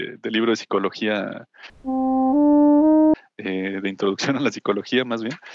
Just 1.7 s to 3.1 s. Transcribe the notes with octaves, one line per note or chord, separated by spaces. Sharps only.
C4
D4
D#4